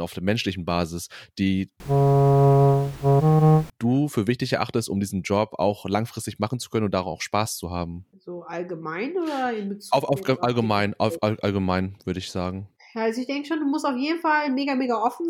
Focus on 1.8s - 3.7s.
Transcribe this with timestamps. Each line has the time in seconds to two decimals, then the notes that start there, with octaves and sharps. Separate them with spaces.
1.88 C#3
3.02 C#3
3.21 D#3
3.40 D#3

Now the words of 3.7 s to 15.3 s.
du für wichtig erachtest, um diesen Job auch langfristig machen zu können und darauf auch Spaß zu haben? So allgemein oder in Bezug Auf, auf auf- allgemein, auf all, allgemein würde ich sagen. Ja, also ich denke schon, du musst auf jeden Fall mega, mega offen